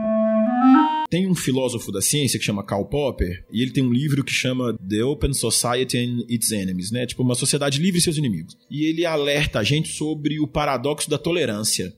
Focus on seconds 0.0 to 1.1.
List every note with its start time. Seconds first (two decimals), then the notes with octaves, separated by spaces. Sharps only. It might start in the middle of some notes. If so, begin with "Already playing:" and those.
Already playing: A3
0.46 B3
0.61 C4
0.75 D#4